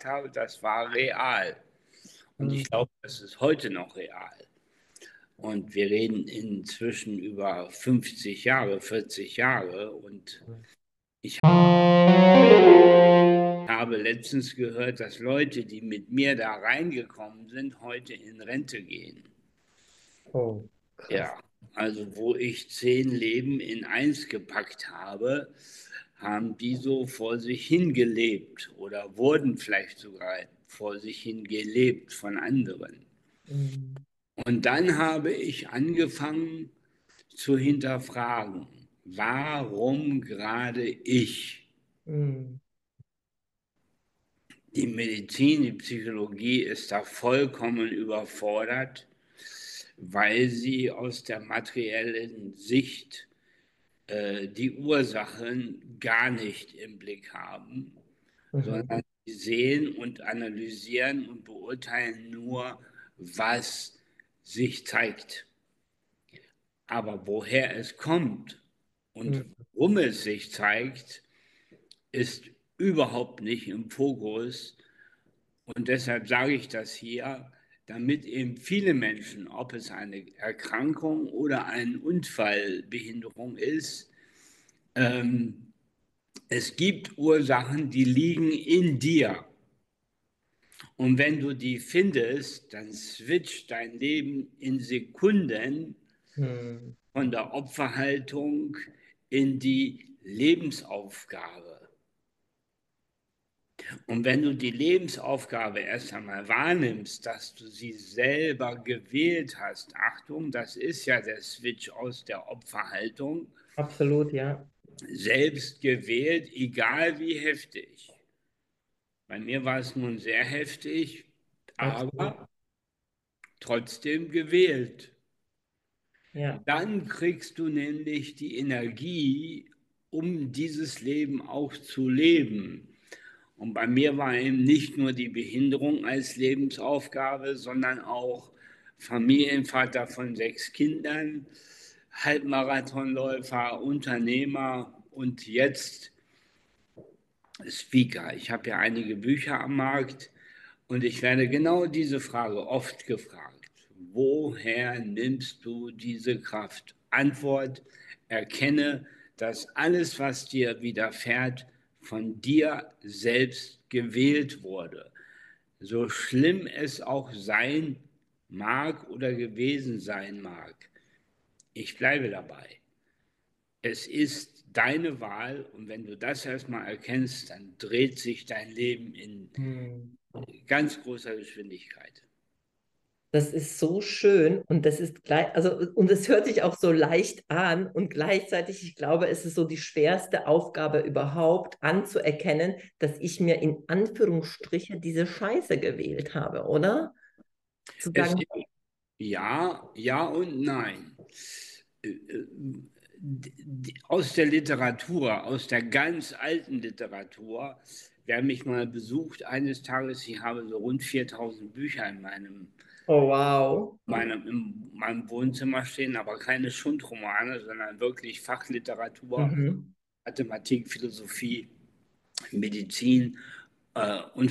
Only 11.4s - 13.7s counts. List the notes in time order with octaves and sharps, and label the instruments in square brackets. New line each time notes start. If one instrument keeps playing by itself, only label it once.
[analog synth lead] D#3
F3
F#3
C4
A#3
G#3
F#3
F3